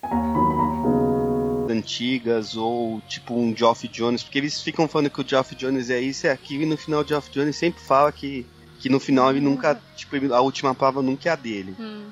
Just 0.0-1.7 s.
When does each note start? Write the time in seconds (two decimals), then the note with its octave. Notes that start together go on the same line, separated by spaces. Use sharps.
0.03 G#5
0.11 D#2 A#5
0.35 D#3 F#3 B5
0.50 B5
0.59 D#2 A#5
0.83 C#3 F#3 B3 D#4